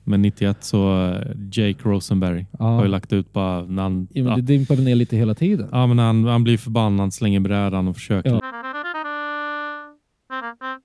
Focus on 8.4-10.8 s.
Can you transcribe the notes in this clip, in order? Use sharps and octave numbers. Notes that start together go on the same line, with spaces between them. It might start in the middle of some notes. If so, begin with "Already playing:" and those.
C4
A#3
C4
D4
F4
D#4
D4
C4
A#3
C4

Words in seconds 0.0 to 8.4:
Men 91 så eh, Jake Rosenberg har ju lagt ut bara när han, Ja, men ja, det dimpar väl ner lite hela tiden. ja, men han, han blir förbannad, slänger brädan och försöker Ja.